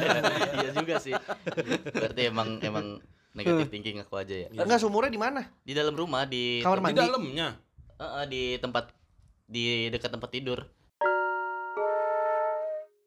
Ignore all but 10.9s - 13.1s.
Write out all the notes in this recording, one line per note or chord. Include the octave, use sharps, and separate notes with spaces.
F#4 D5 A#5 F6
G#4 A4 D#5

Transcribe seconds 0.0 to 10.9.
iya juga sih. Berarti emang emang negatif thinking aku aja ya. Enggak sumurnya di mana? Di dalam rumah di Kamar Di mandi. dalamnya. Eh, eh, di tempat di dekat tempat tidur.